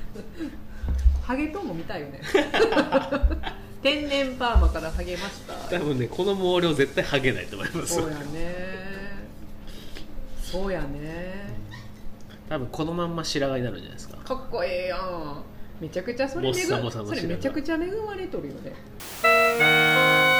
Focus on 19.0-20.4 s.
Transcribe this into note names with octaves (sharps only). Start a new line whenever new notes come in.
A#3 E5
D#3 F#5
C4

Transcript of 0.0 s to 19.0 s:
ハゲトーンも見たいよね。天然パーマからハゲました。多分ねこの毛量絶対ハゲないと思います。そうやね。そうやね。多分このまんま白髪になるんじゃないですか。かっこええやん。めちゃくちゃそれ恵モッサモサのそれめちゃくちゃ恵まれとるよね。